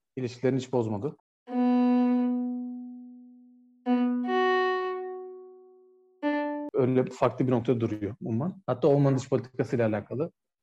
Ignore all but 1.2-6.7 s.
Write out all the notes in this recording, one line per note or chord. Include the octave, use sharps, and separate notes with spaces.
B3
B3
F#4
D4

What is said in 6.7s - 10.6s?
Öyle farklı bir noktada duruyor Umman. Hatta Umman dış politikası ile alakalı